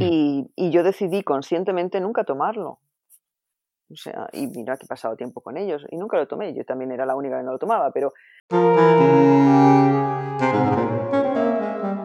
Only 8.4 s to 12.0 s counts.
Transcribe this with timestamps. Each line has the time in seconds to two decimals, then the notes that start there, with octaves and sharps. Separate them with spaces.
8.52 F3 A#4
8.76 E3
8.99 C#3
9.46 G4
9.93 G#4
10.41 C3
10.52 G#2
10.64 G#2
10.71 C3
10.75 A#2
10.87 C#5
11.12 C#4
11.24 C4
11.35 A#3 E5
11.58 G#3
11.81 G3